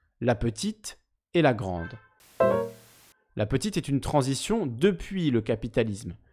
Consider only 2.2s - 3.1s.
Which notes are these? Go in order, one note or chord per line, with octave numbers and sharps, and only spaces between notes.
A#2 G3 A#3 C5 E5
A#4 C#5